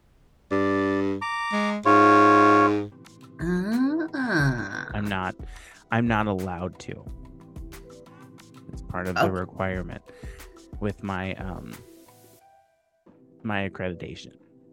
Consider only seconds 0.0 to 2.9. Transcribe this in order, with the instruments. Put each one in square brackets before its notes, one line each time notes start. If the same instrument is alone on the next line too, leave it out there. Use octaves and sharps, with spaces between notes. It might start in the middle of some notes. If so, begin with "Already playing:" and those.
[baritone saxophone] G2 [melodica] D5
[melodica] A#5 D6
[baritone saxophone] G#3
[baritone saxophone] G#2 [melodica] F4 C#5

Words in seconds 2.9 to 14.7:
Uh, I'm not. I'm not allowed to. It's part of okay. the requirement with my um my accreditation.